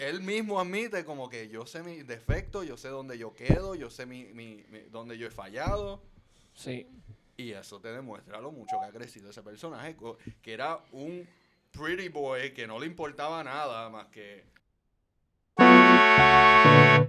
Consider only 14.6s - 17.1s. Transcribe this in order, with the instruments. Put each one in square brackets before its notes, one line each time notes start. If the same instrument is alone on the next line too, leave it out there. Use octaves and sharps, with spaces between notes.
[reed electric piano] F#3 B3 F4 [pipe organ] A3 F#4 C#5
[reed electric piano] C#2 F#5
A#2 D3 B4